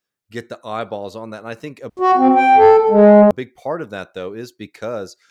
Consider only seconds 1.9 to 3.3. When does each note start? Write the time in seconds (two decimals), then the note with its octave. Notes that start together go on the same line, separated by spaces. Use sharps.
2.00 F#4
2.17 C4
2.35 G5
2.57 A4
2.90 G#3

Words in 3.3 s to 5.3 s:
big part of that though is because